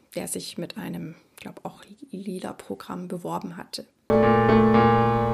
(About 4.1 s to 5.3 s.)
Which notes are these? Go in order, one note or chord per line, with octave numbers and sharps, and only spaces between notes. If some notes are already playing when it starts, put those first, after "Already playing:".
Already playing: A#2 A3 D5
A#2
A3
A#2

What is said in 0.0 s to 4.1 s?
der sich mit einem, ich glaube auch Liederprogramm beworben hatte.